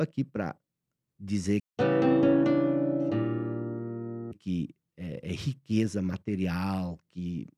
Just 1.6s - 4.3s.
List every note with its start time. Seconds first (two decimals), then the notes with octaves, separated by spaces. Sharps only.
1.79 C#3 E3 G3 B3
2.02 C4
2.23 C#4
2.46 D4
3.11 A#2 G3